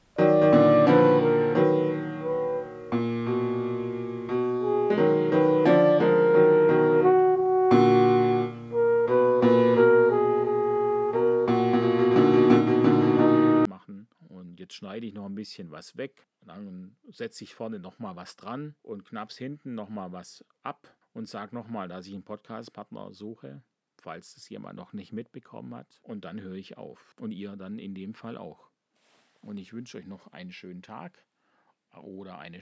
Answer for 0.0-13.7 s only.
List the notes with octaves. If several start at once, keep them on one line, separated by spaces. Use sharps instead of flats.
D#3 F#3 D5
D#3
A#2 D3
D3 F3 B4
A#4
D#3 F#3 B4
B4
A#2
B2
B2
G#4
G#3
D#3 F#3 A#4
D#3 F#3 B4
D3 F3 D5
F3 G#3 A#4
D#3 F#3
B2 D#3
F#4
F#4
A#2 D3
A#4
B2 B4
A#2 B4
B2 A#4
G#4
G#4
B2 A#4
A#2 F#4
A#2
B2 F4
B2
B2
A#2 D3 D#4
B2
A#2 D3
B2
A#2 D3
B2
A#2 D#4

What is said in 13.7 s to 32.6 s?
machen und jetzt schneide ich noch ein bisschen was weg. Dann setze ich vorne nochmal was dran und knaps hinten nochmal was ab und sage nochmal, dass ich einen Podcast-Partner suche, falls das jemand noch nicht mitbekommen hat. Und dann höre ich auf. Und ihr dann in dem Fall auch. Und ich wünsche euch noch einen schönen Tag oder eine